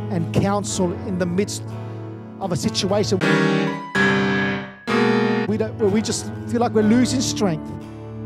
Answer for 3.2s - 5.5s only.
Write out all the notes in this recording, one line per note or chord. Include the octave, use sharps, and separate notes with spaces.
D#3 E3 G3 C#4
B5
G1 G2 C3 G3 G#6
B2 G#3 A#3